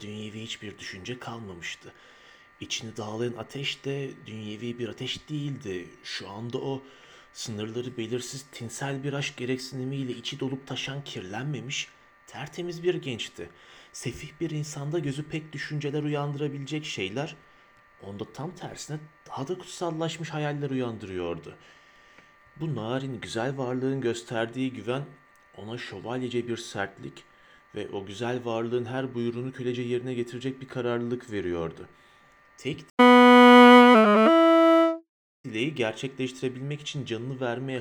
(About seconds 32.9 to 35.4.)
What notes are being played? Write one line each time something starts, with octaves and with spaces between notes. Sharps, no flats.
B3
A3
G#3
A3
E4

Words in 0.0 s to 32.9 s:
dünyevi hiçbir düşünce kalmamıştı. İçini dağlayan ateş de dünyevi bir ateş değildi. Şu anda o sınırları belirsiz tinsel bir aşk gereksinimiyle içi dolup taşan kirlenmemiş, tertemiz bir gençti. Sefih bir insanda gözü pek düşünceler uyandırabilecek şeyler, onda tam tersine daha da kutsallaşmış hayaller uyandırıyordu. Bu narin güzel varlığın gösterdiği güven ona şövalyece bir sertlik ve o güzel varlığın her buyruğunu kölece yerine getirecek bir kararlılık veriyordu. Tek